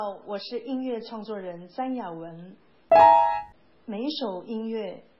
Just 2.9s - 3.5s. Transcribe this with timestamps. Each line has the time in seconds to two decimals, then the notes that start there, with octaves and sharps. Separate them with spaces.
2.91 E5
2.95 G#5
2.99 A#5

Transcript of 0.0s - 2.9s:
我是音乐创作人詹雅文。